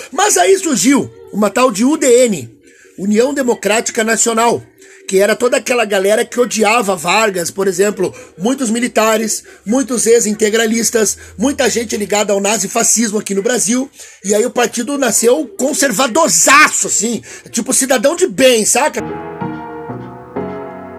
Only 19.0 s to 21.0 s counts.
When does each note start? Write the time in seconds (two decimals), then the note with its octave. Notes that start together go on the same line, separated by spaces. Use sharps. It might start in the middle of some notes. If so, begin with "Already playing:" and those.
Already playing: E2 D#3 A#3 E4
19.09 G#4
19.41 D#2 D#3 A#3 A#4
19.88 C#2 B2 F#3
20.36 F#2 C#3 F#3 B3 G#4